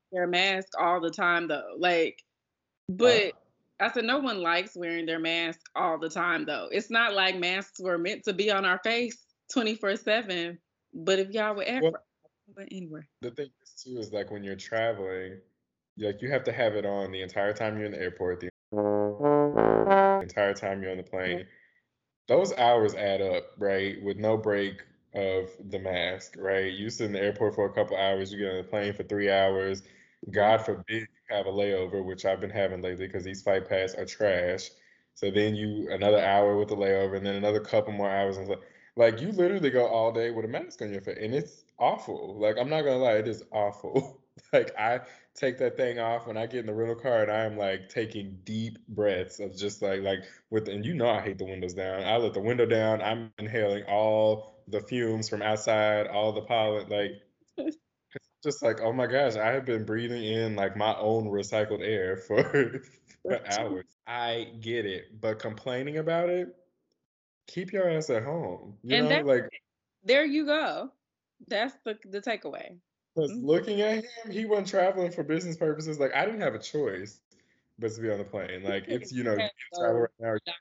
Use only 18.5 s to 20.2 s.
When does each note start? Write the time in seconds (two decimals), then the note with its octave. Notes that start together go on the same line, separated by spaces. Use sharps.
18.73 G#2
19.21 D3
19.54 A1
19.86 G3